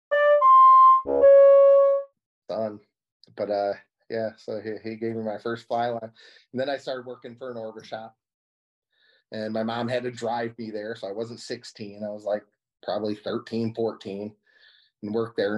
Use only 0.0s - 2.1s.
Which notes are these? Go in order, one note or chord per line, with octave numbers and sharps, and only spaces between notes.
D5
C6
C#2
C#5